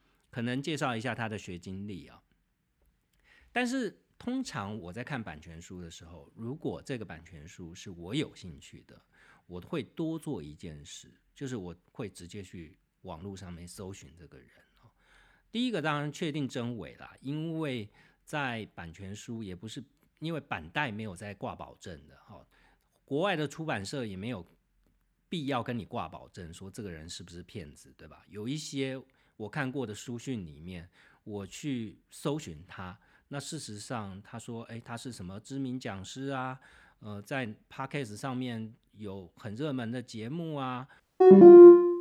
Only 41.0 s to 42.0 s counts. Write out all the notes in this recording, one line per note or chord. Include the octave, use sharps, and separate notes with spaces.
F#4
G3
F4